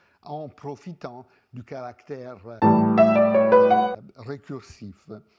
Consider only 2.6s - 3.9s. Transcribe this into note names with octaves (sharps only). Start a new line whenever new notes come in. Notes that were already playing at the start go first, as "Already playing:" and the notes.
A2 E3 G3 A5
E5
D5
C#5
B4
F#5